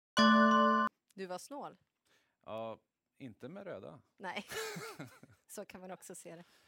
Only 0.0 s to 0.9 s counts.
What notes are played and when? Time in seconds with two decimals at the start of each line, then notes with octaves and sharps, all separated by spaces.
0.17 A3 D5 C6 D6 F#6 A6
0.51 C6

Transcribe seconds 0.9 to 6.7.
Du var snål. Ja, inte med röda. Nej, så kan man också se det.